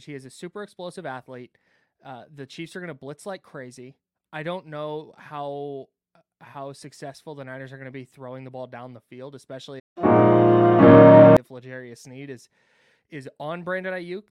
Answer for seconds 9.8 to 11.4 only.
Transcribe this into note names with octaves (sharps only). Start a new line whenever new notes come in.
A#2 F3 G#3 D#4 F#4
A#2 D#3 F#3 A#3 C#4